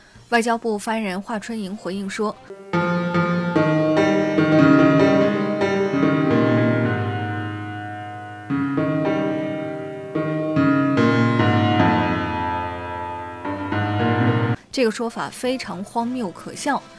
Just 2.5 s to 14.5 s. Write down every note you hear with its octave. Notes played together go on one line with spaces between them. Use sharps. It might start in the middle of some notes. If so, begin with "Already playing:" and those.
Already playing: G3
F3
F3
D#3
G3
D#3
D#3
C#3
D#3
G3
G#3
G3
C#3
D#3
C3
A#2
A#2
G#2
C#3
D#3
G3
D#3
C#3
A#2
G#2
F2
G2
G#2
A#2
C3
A#2